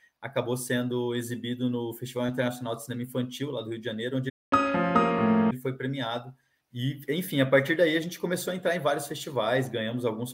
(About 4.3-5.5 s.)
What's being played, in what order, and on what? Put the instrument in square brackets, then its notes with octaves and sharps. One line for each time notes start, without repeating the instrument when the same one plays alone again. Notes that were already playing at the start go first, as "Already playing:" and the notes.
[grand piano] C#4 D#6
F3
A#3 D#6
A2